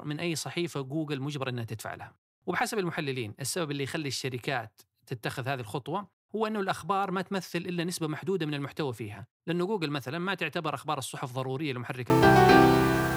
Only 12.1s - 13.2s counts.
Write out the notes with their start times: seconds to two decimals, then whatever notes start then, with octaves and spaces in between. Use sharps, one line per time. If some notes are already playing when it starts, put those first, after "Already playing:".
Already playing: C3 E3 A4
12.23 C2 G4
12.36 F#4
12.49 C3 E3 G4